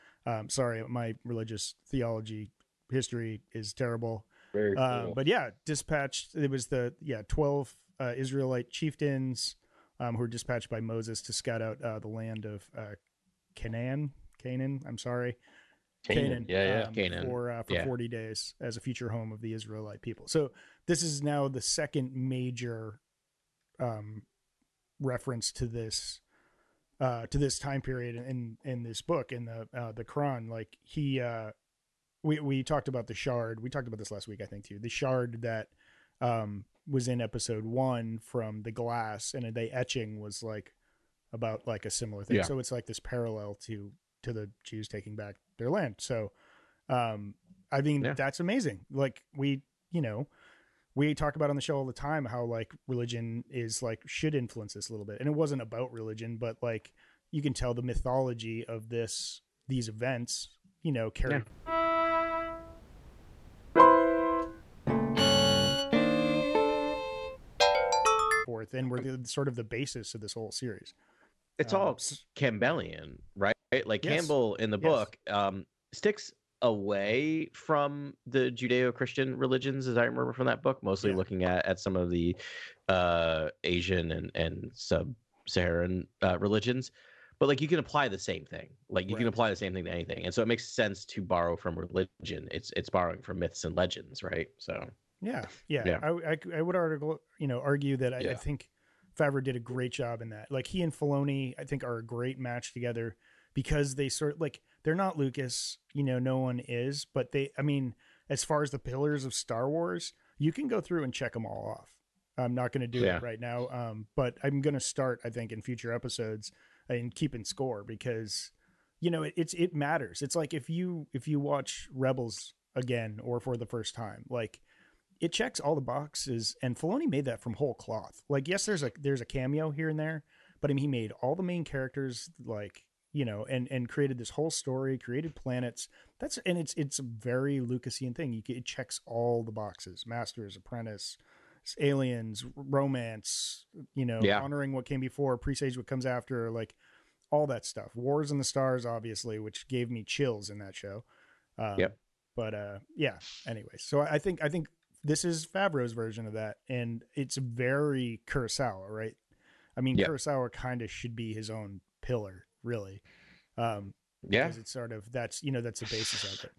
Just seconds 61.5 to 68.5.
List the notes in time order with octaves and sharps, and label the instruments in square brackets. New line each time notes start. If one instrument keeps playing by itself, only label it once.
[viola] E4
[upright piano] E4 B4 C5 B5 C6
[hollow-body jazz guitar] C#2 A#2 A3
[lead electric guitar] G2 A4 [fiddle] C#4 F#6
[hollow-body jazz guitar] D#3 A#3 [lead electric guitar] D4 [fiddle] C5
[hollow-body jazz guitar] A4
[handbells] B4 D5 F5 G5 A5 B5
C5
A5
A4 C#6 E6
D#6
A6 C7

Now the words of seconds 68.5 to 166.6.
forth, and were the sort of the basis of this whole series. It's Um, all Campbellian, right? Like Yes. Campbell in the Yes. book um, sticks away from the Judeo-Christian religions, as I remember from that book, mostly Yeah. looking at, at some of the uh, Asian and, and sub-Saharan uh, religions. But like you can apply the same thing. Like you can apply the same thing to anything, and so it makes sense to borrow from religion. It's it's borrowing from myths and legends, right? So Yeah, yeah. Yeah. I, I, I would article, you know, argue that I, I think Favreau did a great job in that. Like he and Filoni, I think, are a great match together because they sort like they're not Lucas, you know, no one is, but they. I mean, as far as the pillars of Star Wars, you can go through and check them all off. I'm not going to do Yeah. it right now, um, but I'm going to start. I think in future episodes and keeping score because you know it, it's it matters. It's like if you if you watch Rebels again or for the first time. Like it checks all the boxes, and Filoni made that from whole cloth. Like yes, there's a there's a cameo here and there, but I mean he made all the main characters like you know and and created this whole story, created planets. That's and it's it's a very Lucasian thing. You, it checks all the boxes: Masters, Apprentice, aliens, romance, you know, Yeah. honoring what came before, presage what comes after, like all that stuff. Wars in the Stars, obviously, which gave me chills in that show. Um, Yep. But uh, yeah. Anyway, so I think I think this is Favreau's version of that, and it's very Kurosawa, right? I mean, Yep. Kurosawa kind of should be his own pillar, really. Um, Yeah. because it's sort of that's you know that's the basis of it.